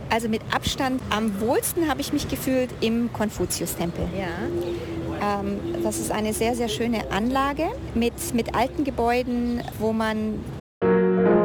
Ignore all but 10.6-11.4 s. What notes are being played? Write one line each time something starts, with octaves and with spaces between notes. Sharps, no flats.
F#3 A#3
A#3
F3 G#3